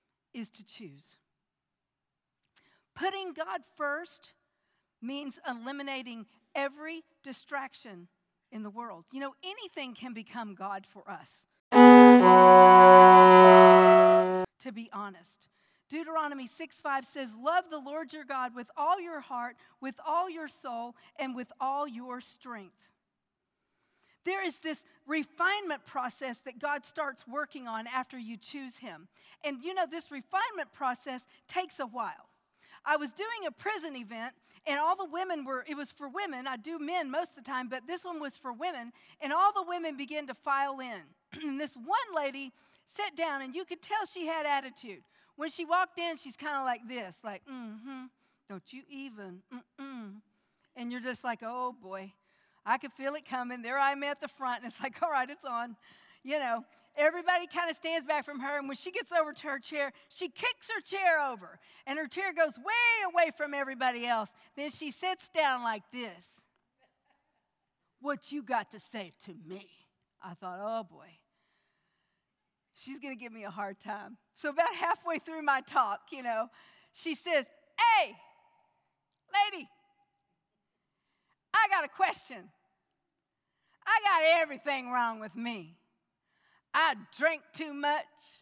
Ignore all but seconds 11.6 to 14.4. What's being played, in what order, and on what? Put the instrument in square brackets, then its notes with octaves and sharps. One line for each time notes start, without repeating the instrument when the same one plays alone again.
[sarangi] B3 [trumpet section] G#4
[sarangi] F#3 [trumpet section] C#5 F#5 [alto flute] B5
[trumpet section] C#5 D#5 E5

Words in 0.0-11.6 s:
is to choose. Putting God first means eliminating every distraction in the world. You know, anything can become God for us,